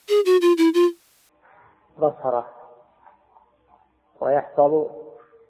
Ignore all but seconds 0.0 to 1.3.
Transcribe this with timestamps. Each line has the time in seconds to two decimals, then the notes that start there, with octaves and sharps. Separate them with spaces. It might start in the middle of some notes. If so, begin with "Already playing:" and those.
0.09 G#4
0.26 F#4
0.41 F4
0.58 E4
0.74 F4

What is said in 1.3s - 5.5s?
بصره ويحفظ